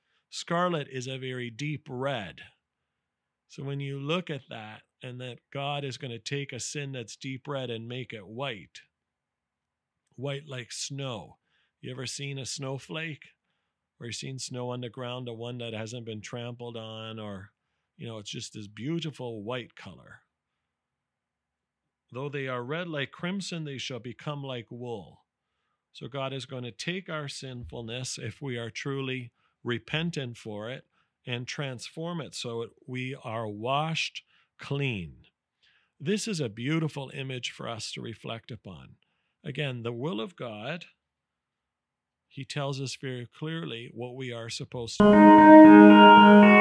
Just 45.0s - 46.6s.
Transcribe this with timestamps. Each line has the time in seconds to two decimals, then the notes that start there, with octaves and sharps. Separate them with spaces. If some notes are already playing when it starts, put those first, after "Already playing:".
Already playing: G#3
45.13 D#4
45.38 D#4
45.65 G#3
45.90 A#4
46.17 G#3
46.43 F#4